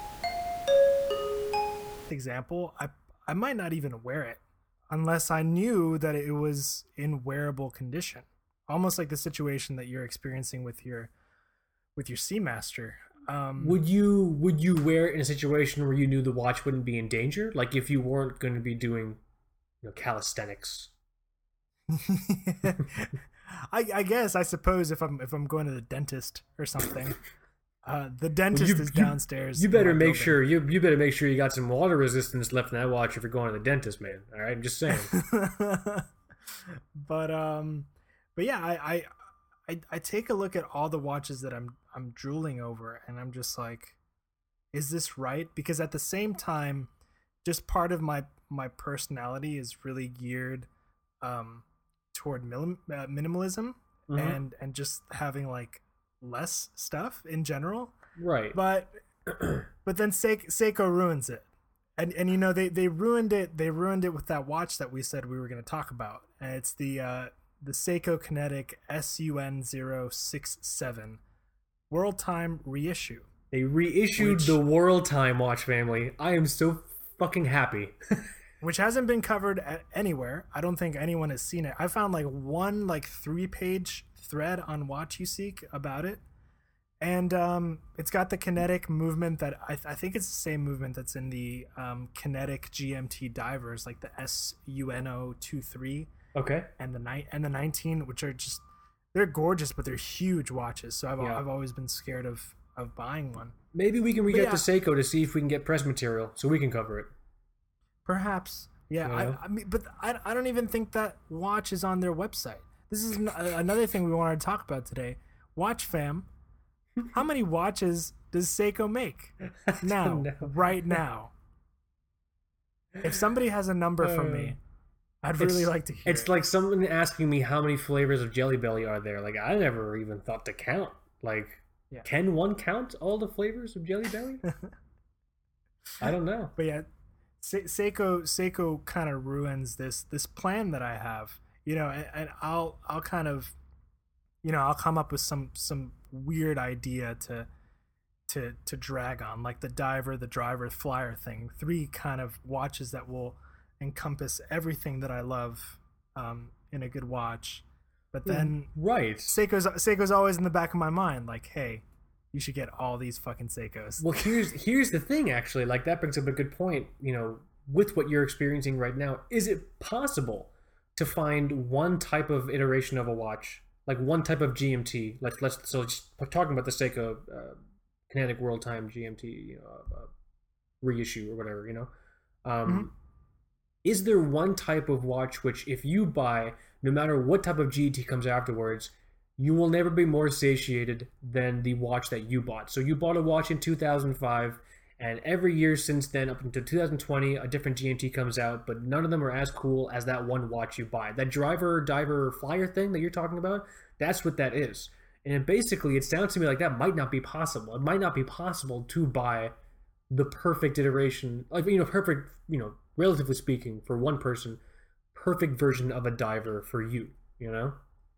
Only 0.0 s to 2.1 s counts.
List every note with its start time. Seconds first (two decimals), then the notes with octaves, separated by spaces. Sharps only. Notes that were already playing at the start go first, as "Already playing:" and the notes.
Already playing: G#5
0.24 F5
0.68 C#5
1.10 G#4
1.53 G#5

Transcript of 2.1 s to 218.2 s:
example, I I might not even wear it unless I knew that it was in wearable condition. Almost like the situation that you're experiencing with your with your Seamaster. Um, Would you would you wear it in a situation where you knew the watch wouldn't be in danger? Like if you weren't going to be doing, you know, calisthenics. I, I guess I suppose if I'm if I'm going to the dentist or something, uh, the dentist you- is downstairs. You better make building. sure you you better make sure you got some water resistance left in that watch if you're going to the dentist, man. All right, I'm just saying. but um, but yeah, I, I I I take a look at all the watches that I'm I'm drooling over, and I'm just like, is this right? Because at the same time, just part of my my personality is really geared um toward minim- uh, minimalism Mhm. and and just having like less stuff in general Right. But but then Seiko, Seiko ruins it. And and you know they they ruined it they ruined it with that watch that we said we were going to talk about. And it's the uh the Seiko Kinetic SUN067 World Time reissue. They reissued Which- the World Time Watch family. I am so fucking happy. which hasn't been covered anywhere. I don't think anyone has seen it. I found like one like three page thread on WatchUSeek about it, and um, it's got the kinetic movement that I, I think it's the same movement that's in the um, kinetic GMT divers, like the SUN023 okay. and the night and the 19, which are just they're gorgeous, but they're huge watches. So I've, Yeah. I've always been scared of of buying one. Maybe we can reach out to Seiko to see if we can get press material so we can cover it. Perhaps. Yeah, Yeah. I, I mean, but I, I don't even think that watch is on their website. This is an, another thing we wanted to talk about today. Watch fam, how many watches does Seiko make now, right now? If somebody has a number for me, uh, I'd really It's- like to hear. It's it. like someone asking me how many flavors of Jelly Belly are there. Like I never even thought to count. Like, Yeah. can one count all the flavors of Jelly Belly? I don't know. but yeah, Se- Seiko Seiko kind of ruins this this plan that I have. You know, and, and I'll I'll kind of, you know, I'll come up with some some weird idea to to to drag on, like the diver, the driver, flyer thing. Three kind of watches that will encompass everything that I love um, in a good watch. But then Right. Seiko's Seiko's always in the back of my mind, like, hey, you should get all these fucking Seikos. Well, here's here's the thing. Actually, like that brings up a good point. You know, with what you're experiencing right now, is it possible to find one type of iteration of a watch, like one type of GMT? Let's let's so just talking about the Seiko uh, Kinetic World Time GMT, you know, uh, reissue or whatever. You know, um, is there one type of watch which, if you buy, no matter what type of GT comes afterwards, you will never be more satiated than the watch that you bought. So you bought a watch in 2005, and every year since then, up until 2020, a different GMT comes out, but none of them are as cool as that one watch you buy. That driver, diver, flyer thing that you're talking about, that's what that is. And basically, it sounds to me like that might not be possible. It might not be possible to buy the perfect iteration, like you know, perfect, you know, relatively speaking, for one person, perfect version of a diver for you. You know.